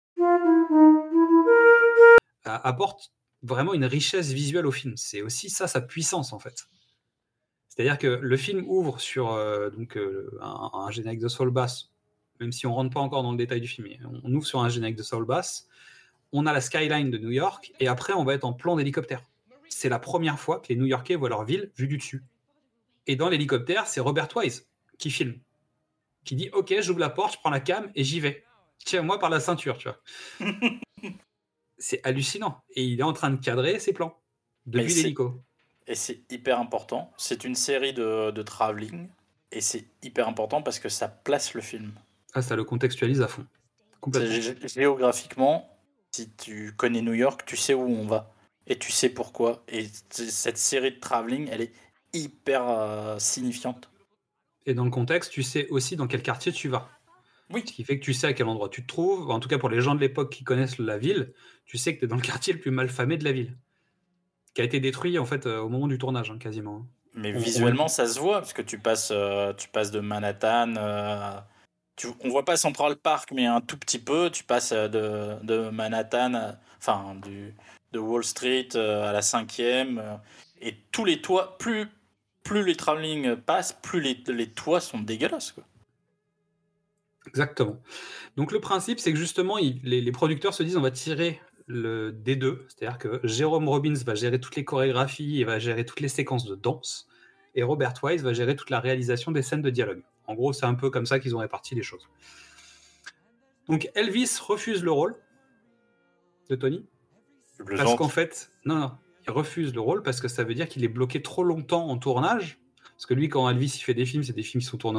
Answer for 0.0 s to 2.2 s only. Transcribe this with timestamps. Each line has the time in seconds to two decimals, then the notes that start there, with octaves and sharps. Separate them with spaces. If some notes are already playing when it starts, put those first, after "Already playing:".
0.18 F4
0.44 E4
0.69 D#4
1.12 E4
1.29 E4
1.46 A#4
1.97 A#4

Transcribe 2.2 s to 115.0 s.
euh, apporte vraiment une richesse visuelle au film. C'est aussi ça sa puissance en fait. C'est-à-dire que le film ouvre sur euh, euh, un, générique de soul bass, même si on rentre pas encore dans le détail du film. On ouvre sur un générique de soul bass. On a la skyline de New York et après on va être en plan d'hélicoptère. C'est la première fois que les New-Yorkais voient leur ville vue du dessus. Et dans l'hélicoptère, c'est Robert Wise qui filme, qui dit OK, j'ouvre la porte, je prends la cam et j'y vais. Tiens-moi par la ceinture, tu vois. c'est hallucinant. Et il est en train de cadrer ses plans depuis c'est- l'hélico. Et c'est hyper important. C'est une série de, de travelling. Et c'est hyper important parce que ça place le film. Ah, ça le contextualise à fond. Complètement. Géographiquement, si tu connais New York, tu sais où on va. Et tu sais pourquoi. Et cette série de travelling, elle est hyper euh, signifiante. Et dans le contexte, tu sais aussi dans quel quartier tu vas. Oui. Ce qui fait que tu sais à quel endroit tu te trouves. En tout cas, pour les gens de l'époque qui connaissent la ville, tu sais que tu es dans le quartier le plus mal famé de la ville. Qui a été détruit, en fait, euh, au moment du tournage, hein, quasiment. Mais On- visuellement, ça se voit. Parce que tu passes, euh, tu passes de Manhattan. euh, tu, on voit pas Central Park, mais un tout petit peu. Tu passes euh, de, de Manhattan, enfin, du, de Wall Street à la cinquième. euh, et tous les toits, plus, plus les travelling passent, plus les, les toits sont dégueulasses. Quoi. Exactement. Donc le principe, c'est que justement, il- les, les producteurs se disent on va tirer le D2, c'est-à-dire que Jérôme Robbins va gérer toutes les chorégraphies et va gérer toutes les séquences de danse, et Robert Wise va gérer toute la réalisation des scènes de dialogue. En gros, c'est un peu comme ça qu'ils ont réparti les choses. Donc Elvis refuse le rôle de Tony, parce qu'en fait, non, non, il refuse le rôle parce que ça veut dire qu'il est bloqué trop longtemps en tournage. Parce que lui, quand Elvis il fait des films, c'est des films qui sont tournés